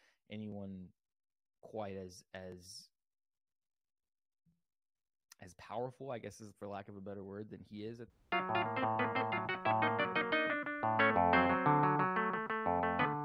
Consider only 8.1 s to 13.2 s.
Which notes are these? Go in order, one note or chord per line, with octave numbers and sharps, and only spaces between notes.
F#3 F4 F5
A2
F4 F5
A#3
C4 C5
A2
A#3 B3 B4
A2 C4 C5
F#3 F4 F5
F#3 F#4 F#5
A2 E4 E5
A#3 D#4 D#5
F#3 D4 D5
A#3 D#4 D#5
D4 D#4 D#5
D4
D4
A2
A3 C#4 C#5
F2
F#3 C4 C5
F#3
D3
F#3
F#3
A3
A3
A3
F2
A3
D3 B3 B4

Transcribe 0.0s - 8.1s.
anyone quite as as as powerful, I guess is for lack of a better word, than he is at